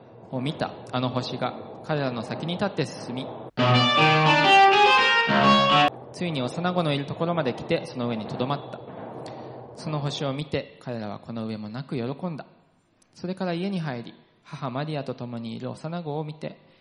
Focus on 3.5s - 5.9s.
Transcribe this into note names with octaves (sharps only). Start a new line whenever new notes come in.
B2
D5
D#3
D4
G4
G#4
C5
A#4
C#2
C#5
D3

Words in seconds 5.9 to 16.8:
ついに幼子のいるところまで来てその上に留まった。その星を見て彼らはこの上もなく喜んだ。それから家に入り、母マリアと共にいる幼子を見て、